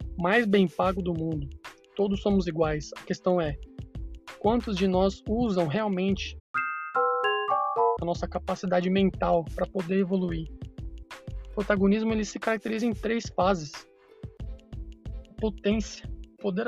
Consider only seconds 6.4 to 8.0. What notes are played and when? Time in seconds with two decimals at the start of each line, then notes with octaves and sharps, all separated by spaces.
6.54 D#6 F6 G6 C7 E7
6.95 B4 G5 C6 E6 F6
7.23 G#4 G5 C6 G#6 F7
7.48 D5 G5 G#5 C#6 D6
7.76 A#4 F5 A5 B5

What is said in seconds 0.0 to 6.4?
mais bem pago do mundo. Todos somos iguais. A questão é: quantos de nós usam realmente